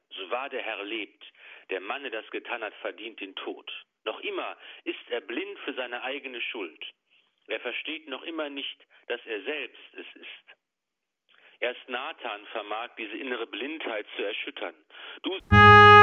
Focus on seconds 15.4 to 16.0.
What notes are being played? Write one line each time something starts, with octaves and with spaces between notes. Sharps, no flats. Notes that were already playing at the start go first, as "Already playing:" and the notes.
G#2 G#4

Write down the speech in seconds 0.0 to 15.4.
So wahr der Herr lebt, der Mann, der das getan hat, verdient den Tod. Noch immer ist er blind für seine eigene Schuld. Er versteht noch immer nicht, dass er selbst es ist. Erst Nathan vermag diese innere Blindheit zu erschüttern. Du